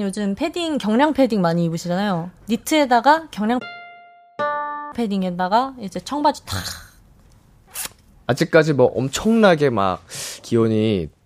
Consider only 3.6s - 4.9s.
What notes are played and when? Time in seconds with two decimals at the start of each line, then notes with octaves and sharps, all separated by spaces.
3.61 F5
4.39 D4